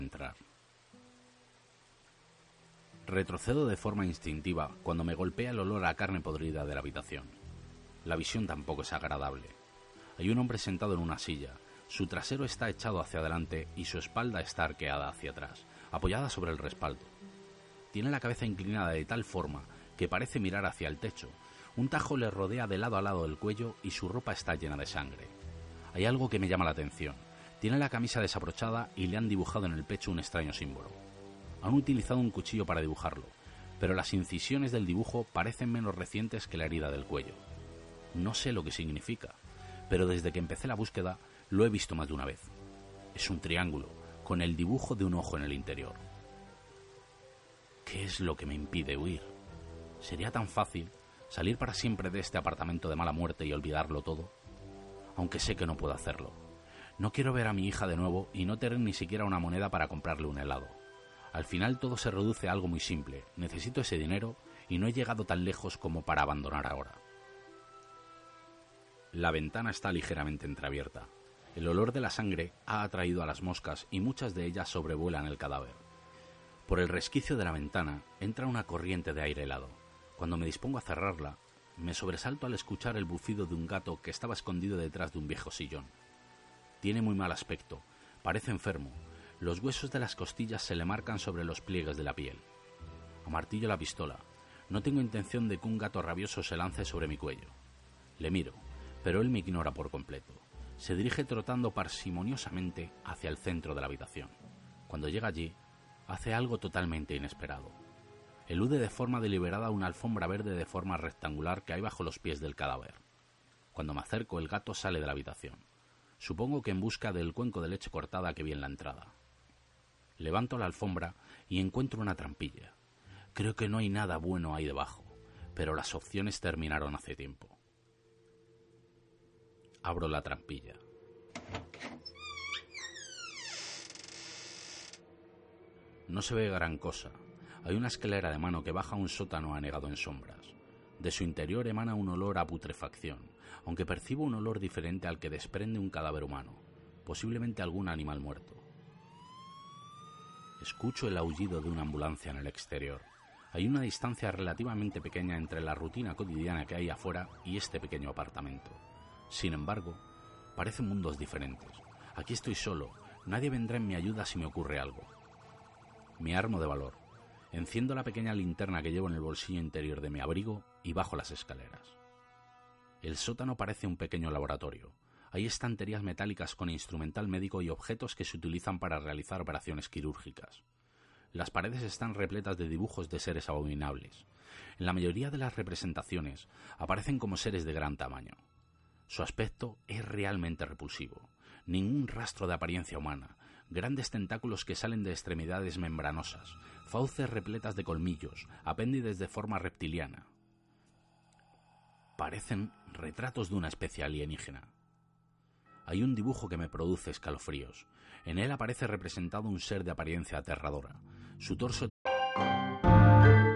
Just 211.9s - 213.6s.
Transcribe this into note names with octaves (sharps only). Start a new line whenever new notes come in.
C5 G5 F7
G2 C3 G5 C6
D2 G#2 D#3 F3 A3 D4
E3 A3 A4 A5 G6 B6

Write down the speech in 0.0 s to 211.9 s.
a entrar. Retrocedo de forma instintiva cuando me golpea el olor a carne podrida de la habitación. La visión tampoco es agradable. Hay un hombre sentado en una silla. Su trasero está echado hacia adelante y su espalda está arqueada hacia atrás, apoyada sobre el respaldo. Tiene la cabeza inclinada de tal forma que parece mirar hacia el techo. Un tajo le rodea de lado a lado del cuello y su ropa está llena de sangre. Hay algo que me llama la atención. Tiene la camisa desabrochada y le han dibujado en el pecho un extraño símbolo. Han utilizado un cuchillo para dibujarlo, pero las incisiones del dibujo parecen menos recientes que la herida del cuello. No sé lo que significa, pero desde que empecé la búsqueda lo he visto más de una vez. Es un triángulo, con el dibujo de un ojo en el interior. ¿Qué es lo que me impide huir? ¿Sería tan fácil salir para siempre de este apartamento de mala muerte y olvidarlo todo? Aunque sé que no puedo hacerlo. No quiero ver a mi hija de nuevo y no tener ni siquiera una moneda para comprarle un helado. Al final todo se reduce a algo muy simple. Necesito ese dinero y no he llegado tan lejos como para abandonar ahora. La ventana está ligeramente entreabierta. El olor de la sangre ha atraído a las moscas y muchas de ellas sobrevuelan el cadáver. Por el resquicio de la ventana entra una corriente de aire helado. Cuando me dispongo a cerrarla, me sobresalto al escuchar el bufido de un gato que estaba escondido detrás de un viejo sillón. Tiene muy mal aspecto, parece enfermo, los huesos de las costillas se le marcan sobre los pliegues de la piel. Amartillo la pistola. No tengo intención de que un gato rabioso se lance sobre mi cuello. Le miro, pero él me ignora por completo. Se dirige trotando parsimoniosamente hacia el centro de la habitación. Cuando llega allí, hace algo totalmente inesperado. Elude de forma deliberada una alfombra verde de forma rectangular que hay bajo los pies del cadáver. Cuando me acerco, el gato sale de la habitación. Supongo que en busca del cuenco de leche cortada que vi en la entrada. Levanto la alfombra y encuentro una trampilla. Creo que no hay nada bueno ahí debajo, pero las opciones terminaron hace tiempo. Abro la trampilla. No se ve gran cosa. Hay una escalera de mano que baja a un sótano anegado en sombras. De su interior emana un olor a putrefacción, aunque percibo un olor diferente al que desprende un cadáver humano, posiblemente algún animal muerto. Escucho el aullido de una ambulancia en el exterior. Hay una distancia relativamente pequeña entre la rutina cotidiana que hay afuera y este pequeño apartamento. Sin embargo, parecen mundos diferentes. Aquí estoy solo, nadie vendrá en mi ayuda si me ocurre algo. Me armo de valor. Enciendo la pequeña linterna que llevo en el bolsillo interior de mi abrigo y bajo las escaleras. El sótano parece un pequeño laboratorio. Hay estanterías metálicas con instrumental médico y objetos que se utilizan para realizar operaciones quirúrgicas. Las paredes están repletas de dibujos de seres abominables. En la mayoría de las representaciones aparecen como seres de gran tamaño. Su aspecto es realmente repulsivo. Ningún rastro de apariencia humana, grandes tentáculos que salen de extremidades membranosas, fauces repletas de colmillos, apéndices de forma reptiliana. Parecen retratos de una especie alienígena. Hay un dibujo que me produce escalofríos. En él aparece representado un ser de apariencia aterradora. Su torso